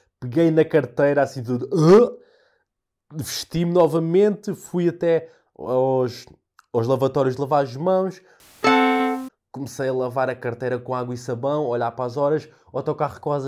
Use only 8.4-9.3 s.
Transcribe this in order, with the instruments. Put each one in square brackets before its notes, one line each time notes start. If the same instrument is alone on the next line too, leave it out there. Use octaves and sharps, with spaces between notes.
[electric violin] C4 [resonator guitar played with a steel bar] A4 F#5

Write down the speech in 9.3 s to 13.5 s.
comecei a lavar a carteira com água e sabão, olhar para as horas, autocarro quase